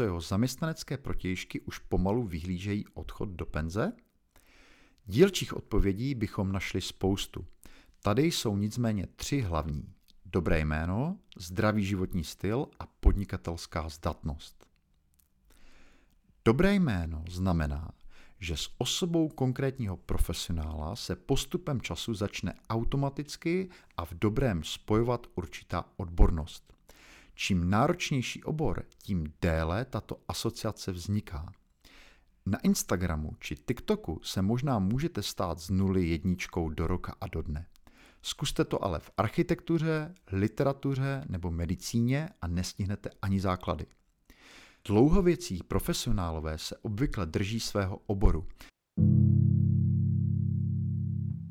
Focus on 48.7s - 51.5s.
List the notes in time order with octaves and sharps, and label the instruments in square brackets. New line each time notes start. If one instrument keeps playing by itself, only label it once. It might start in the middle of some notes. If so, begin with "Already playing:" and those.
[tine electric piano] G2 C3 E3 G#3